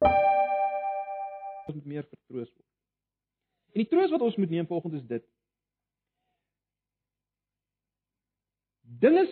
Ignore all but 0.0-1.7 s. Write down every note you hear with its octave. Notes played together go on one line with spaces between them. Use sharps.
D5 G5